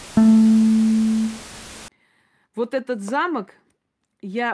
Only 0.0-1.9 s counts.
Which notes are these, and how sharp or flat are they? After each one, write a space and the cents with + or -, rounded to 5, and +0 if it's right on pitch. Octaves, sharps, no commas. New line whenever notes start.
A3 +5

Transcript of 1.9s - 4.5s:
Вот этот замок, я